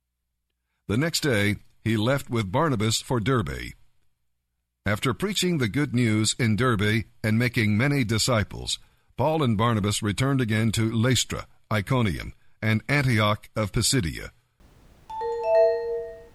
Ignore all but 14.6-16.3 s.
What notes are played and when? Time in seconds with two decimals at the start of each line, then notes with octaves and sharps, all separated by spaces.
15.10 A5
15.21 A#4
15.32 A5
15.44 E5
15.55 A#4